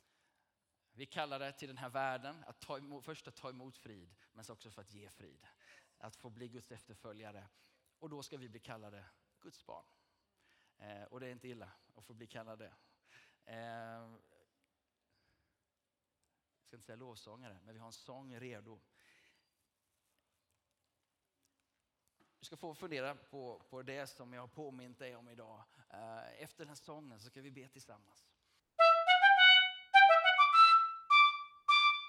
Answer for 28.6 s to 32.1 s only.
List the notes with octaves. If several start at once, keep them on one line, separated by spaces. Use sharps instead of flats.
E5
F#5
G5
F#5
G5
E5
F#5
D6
E6
D6
D6